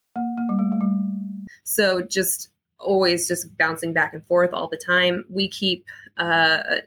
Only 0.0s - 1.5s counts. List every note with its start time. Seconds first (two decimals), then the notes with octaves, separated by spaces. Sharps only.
0.16 A#3
0.37 A#3
0.49 G3
0.59 A3
0.72 A3
0.81 G3